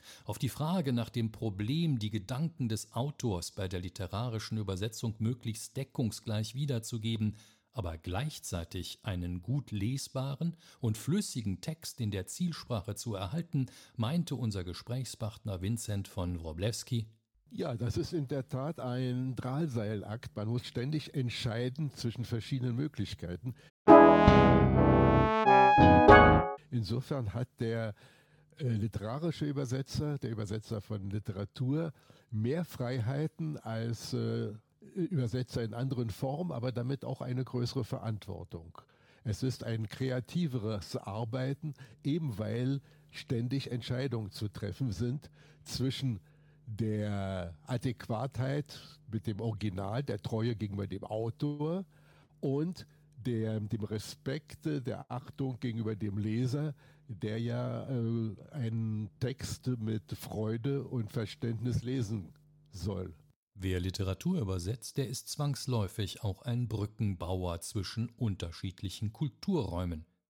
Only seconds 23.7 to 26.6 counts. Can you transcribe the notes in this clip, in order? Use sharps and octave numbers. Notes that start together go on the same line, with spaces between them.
E2 G#3 D4 E4 G#4
C2 F#2 B2
E2 G2 A3
C3 G3 G#5
F2 G#2 C#3 B3 D#4
G#1 D#2 F3 G#4 C#5 F#5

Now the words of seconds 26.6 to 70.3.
Insofern hat der äh, literarische Übersetzer, der Übersetzer von Literatur, mehr Freiheiten als äh, Übersetzer in anderen Formen, aber damit auch eine größere Verantwortung. Es ist ein kreativeres Arbeiten, eben weil ständig Entscheidungen zu treffen sind zwischen der Adäquatheit mit dem Original, der Treue gegenüber dem Autor und der, dem Respekt, der Achtung gegenüber dem Leser, der ja äh, einen Text mit Freude und Verständnis lesen soll. Wer Literatur übersetzt, der ist zwangsläufig auch ein Brückenbauer zwischen unterschiedlichen Kulturräumen.